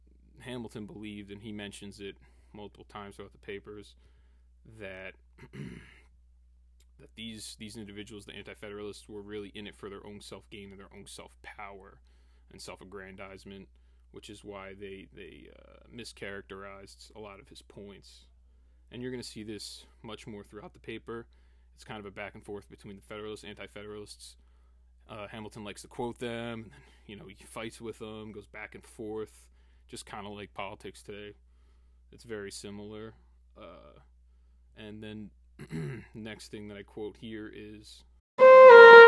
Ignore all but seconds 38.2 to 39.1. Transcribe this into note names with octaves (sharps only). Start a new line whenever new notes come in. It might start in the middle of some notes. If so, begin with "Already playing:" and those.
C5
A#4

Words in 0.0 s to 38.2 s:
Hamilton believed and he mentions it multiple times throughout the papers that that these these individuals, the anti-federalists, were really in it for their own self-gain and their own self-power and self-aggrandizement, which is why they they uh, mischaracterized a lot of his points. And you're going to see this much more throughout the paper. It's kind of a back and forth between the Federalists, anti-federalists. Uh, Hamilton likes to quote them, then, you know he fights with them, goes back and forth, just kind of like politics today. It's very similar. Uh, and then next thing that I quote here is,